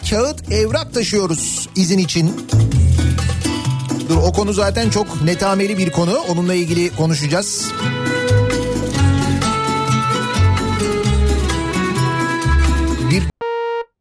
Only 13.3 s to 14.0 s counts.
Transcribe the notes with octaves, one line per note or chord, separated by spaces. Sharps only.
A#4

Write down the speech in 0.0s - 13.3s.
kağıt evrak taşıyoruz izin için. Dur o konu zaten çok netameli bir konu. Onunla ilgili konuşacağız. Bir